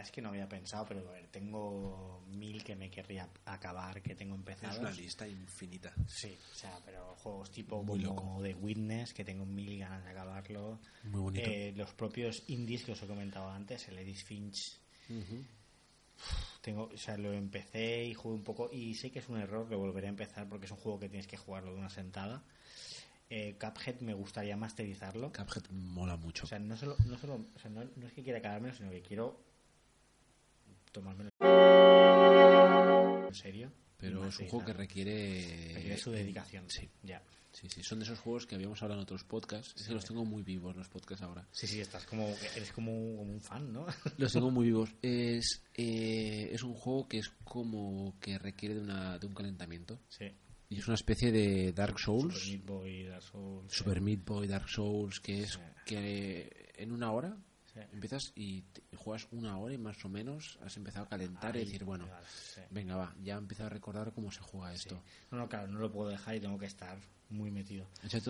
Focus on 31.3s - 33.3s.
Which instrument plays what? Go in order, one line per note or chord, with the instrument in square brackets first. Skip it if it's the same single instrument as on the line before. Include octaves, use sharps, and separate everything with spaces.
[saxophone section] F#3 A#3 C#4 G4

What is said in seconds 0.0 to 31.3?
es que no había pensado, pero a ver, tengo mil que me querría acabar, que tengo empezados. Es una lista infinita. Sí, o sea, pero juegos tipo Muy como loco. The Witness, que tengo mil ganas de acabarlo. Muy bonito. Eh, los propios indies que os he comentado antes, el Edith Finch. Tengo, o sea, lo empecé y jugué un poco y sé que es un error, lo volveré a empezar porque es un juego que tienes que jugarlo de una sentada. Eh, Cuphead me gustaría masterizarlo. Cuphead mola mucho. O sea, no, solo, no, solo, o sea, no, no es que quiera acabármelo, sino que quiero tomármelo